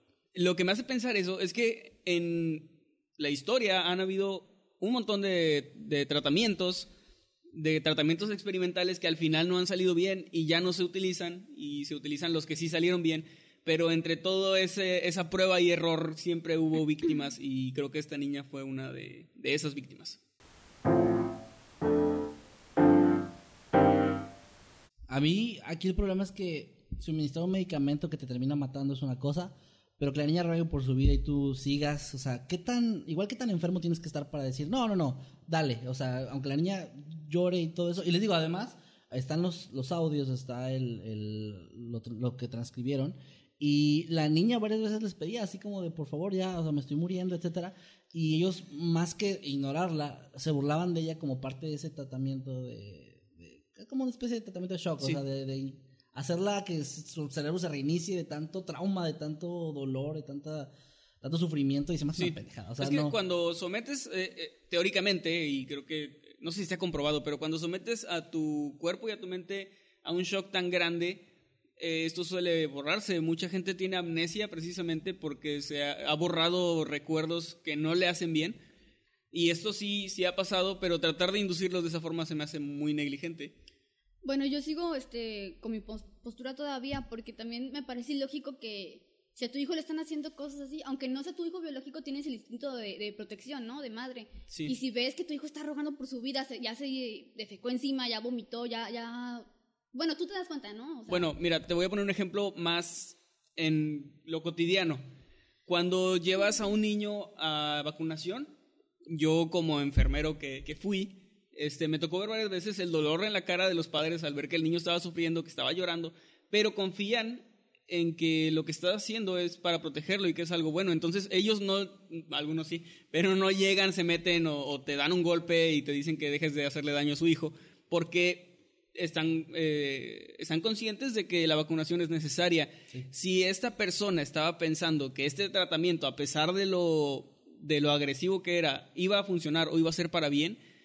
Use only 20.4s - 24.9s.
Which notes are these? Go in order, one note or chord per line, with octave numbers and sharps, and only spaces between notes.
A1 A2 F3 C4 F4
F2 D3 A3 D4
G2 D3 F3 C4
G2 D#3 G3 C4